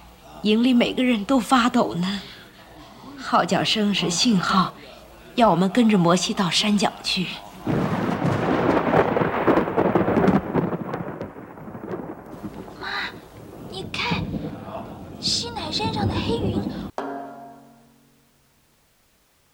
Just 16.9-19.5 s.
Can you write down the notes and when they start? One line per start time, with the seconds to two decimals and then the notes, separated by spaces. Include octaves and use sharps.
16.98 C#3 A#3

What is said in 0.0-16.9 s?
营里每个人都发抖呢。号角声是信号，要我们跟着摩西到山脚去。妈你看，西乃山上的黑云